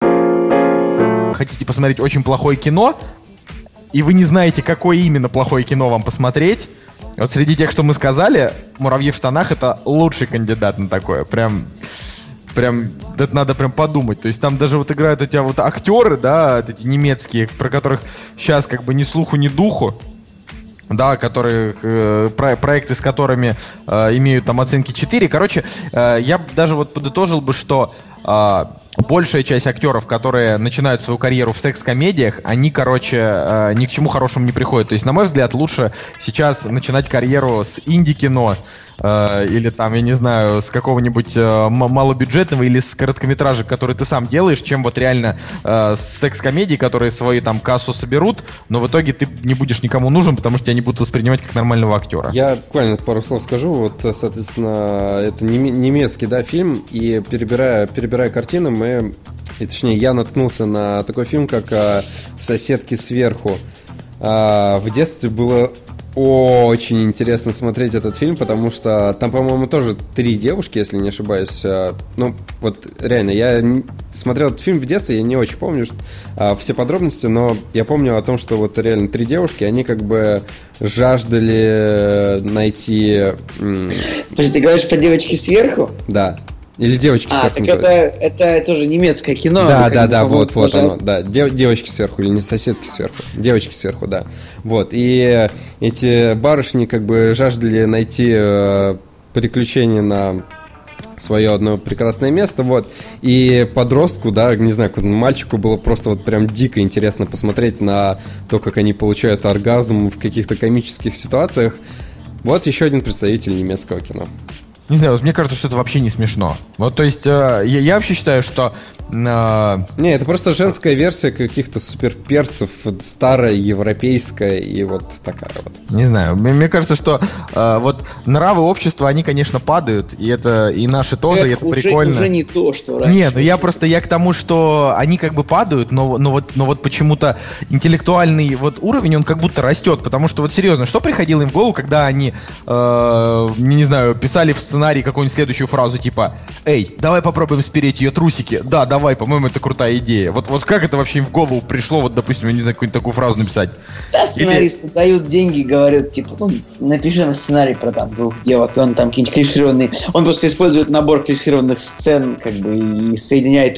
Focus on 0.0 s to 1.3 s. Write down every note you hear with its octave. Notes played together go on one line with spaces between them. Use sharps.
F3 A#3 C#4 F4 G#4
F3 A#3 C#4 F4 G#4
A#2 F#3 A3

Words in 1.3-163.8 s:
хотите посмотреть очень плохое кино, и вы не знаете, какое именно плохое кино вам посмотреть, вот среди тех, что мы сказали, «Муравьи в штанах»— это лучший кандидат на такое. Прям, прям, это надо прям подумать. То есть там даже вот играют эти вот актеры, да, эти немецкие, про которых сейчас как бы ни слуху, ни духу. Да, которые, э, про- проекты с которыми э, имеют там оценки 4. Короче, э, я даже вот подытожил бы, что э, большая часть актеров, которые начинают свою карьеру в секс-комедиях, они, короче, э, ни к чему хорошему не приходят. То есть, на мой взгляд, лучше сейчас начинать карьеру с инди-кино, э, или там, я не знаю, с какого-нибудь э, малобюджетного или с короткометражек, который ты сам делаешь, чем вот реально э, с секс-комедий, которые свои там кассу соберут, но в итоге ты не будешь никому нужен, потому что тебя не будут воспринимать как нормального актера. Я буквально пару слов скажу. Вот, соответственно, это неме- немецкий, да, фильм, и перебирая, перебирая картины, мы, и, точнее, я наткнулся на такой фильм, как а, «Соседки сверху». А, в детстве было очень интересно смотреть этот фильм, потому что там, по-моему, тоже три девушки, если не ошибаюсь. А, Ну, вот реально, я смотрел этот фильм в детстве, я не очень помню что- а, все подробности, но я помню о том, что вот реально три девушки, они как бы жаждали найти... м, Подожди, ты говоришь про девочки сверху? Да. Или девочки А, сверху так это, это тоже немецкое кино. Да, как да, да, вот, вот оно, да, Дев- девочки сверху или не соседки сверху, девочки сверху, да, вот, и эти барышни как бы жаждали найти э, приключения на свое одно прекрасное место, вот, и подростку, да, не знаю, мальчику было просто вот прям дико интересно посмотреть на то, как они получают оргазм в каких-то комических ситуациях, вот еще один представитель немецкого кино. Не знаю, вот мне кажется, что это вообще не смешно. Вот, то есть, э, я, я вообще считаю, что э, Не, это просто женская версия каких-то суперперцев, старая, европейская и вот такая вот. Не знаю, мне, мне кажется, что э, вот нравы общества, они, конечно, падают, и это и наши тоже, и это уже, прикольно. уже не то, что раньше. Нет, ну я просто я к тому, что они как бы падают, но, но вот, но вот почему-то интеллектуальный вот уровень он как будто растет, потому что вот серьезно, что приходило им в голову, когда они, э, не знаю, писали в сценарий какую-нибудь следующую фразу типа, эй, давай попробуем спереть ее трусики, да, давай, по-моему, это крутая идея. Вот вот как это вообще им в голову пришло, вот допустим, я не знаю, какую-нибудь такую фразу написать? Да, сценаристы дают деньги, говорят, типа, ну, напиши нам сценарий про там двух девок, и он там какие-нибудь клишированные. Он просто использует набор клишированных сцен, как бы, и соединяет